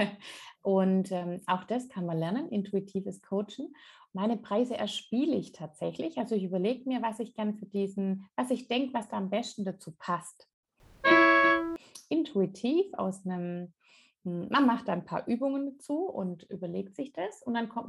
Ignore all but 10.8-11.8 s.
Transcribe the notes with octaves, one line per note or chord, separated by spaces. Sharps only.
E4 C#5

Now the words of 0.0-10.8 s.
Und ähm, auch das kann man lernen, intuitives Coachen. Meine Preise erspiele ich tatsächlich. Also ich überlege mir, was ich gern für diesen, was ich denke, was da am besten dazu passt.